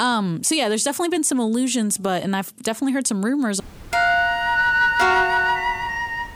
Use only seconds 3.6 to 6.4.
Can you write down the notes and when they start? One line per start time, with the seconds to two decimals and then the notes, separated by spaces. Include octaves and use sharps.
3.93 F5 A#5 F#6
4.99 F#4 F5
5.54 B6
5.86 A#6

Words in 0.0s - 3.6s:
Um, so yeah, there's definitely been some illusions, but and I've definitely heard some rumors